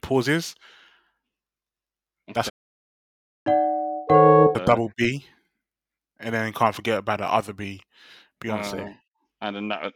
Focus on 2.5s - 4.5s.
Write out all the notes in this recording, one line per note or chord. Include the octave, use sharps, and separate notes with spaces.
D#4 D5 F#5
D#3 A4 C5 C#5 F#5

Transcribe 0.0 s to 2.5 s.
pauses. That's